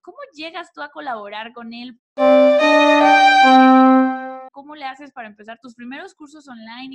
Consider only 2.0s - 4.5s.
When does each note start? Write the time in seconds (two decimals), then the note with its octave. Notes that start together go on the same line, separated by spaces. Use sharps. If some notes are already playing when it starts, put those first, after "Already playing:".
2.19 C4 D5
2.61 D4 D#5
3.03 G5
3.45 C4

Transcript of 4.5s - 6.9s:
¿Cómo le haces para empezar tus primeros cursos online?